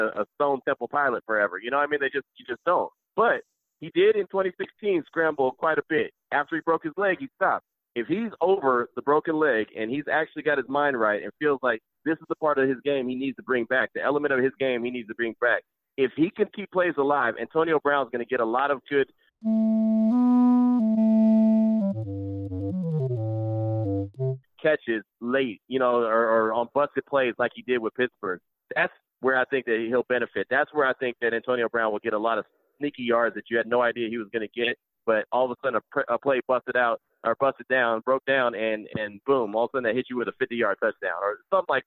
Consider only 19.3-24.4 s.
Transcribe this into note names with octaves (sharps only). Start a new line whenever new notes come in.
A3
B3
A3
A3
G3
A2
G2
F#2
G2
F#3
E3
D#3
C3
B2
A2
G2
C3